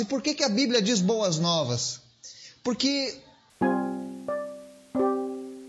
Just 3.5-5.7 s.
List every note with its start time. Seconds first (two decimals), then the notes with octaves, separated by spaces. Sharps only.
3.61 G3 C4 F4 G#5
4.28 D5
4.95 C4 G4 D5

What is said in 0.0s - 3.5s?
E por que, que a Bíblia diz boas novas? Porque